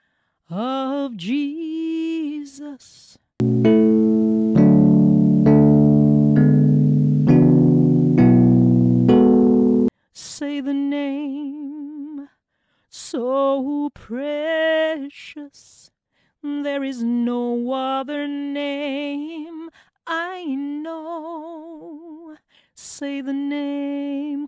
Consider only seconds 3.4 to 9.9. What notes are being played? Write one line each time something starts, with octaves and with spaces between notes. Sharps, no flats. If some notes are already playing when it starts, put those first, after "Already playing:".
Already playing: B2 A3 C#4 F#4
A3 E4 A4
D3 F#3 A3 D4
D3 A3 D4
D3 G#3 B3
C#3 E3 B3 D4 F#4
B2 F#3 B3 E4
G#3 B3 F#4 A4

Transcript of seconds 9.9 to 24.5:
Say the name so precious. There is no other name I know. Say the name.